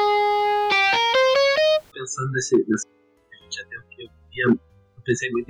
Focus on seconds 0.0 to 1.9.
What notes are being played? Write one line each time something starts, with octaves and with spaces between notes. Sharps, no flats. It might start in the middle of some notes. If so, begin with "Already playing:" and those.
Already playing: G#4
G4
A#4
C5
C#5
D#5